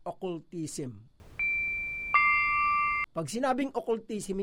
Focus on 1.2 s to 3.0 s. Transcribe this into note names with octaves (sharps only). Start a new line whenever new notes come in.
D7
D6 C7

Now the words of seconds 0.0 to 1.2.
occultism.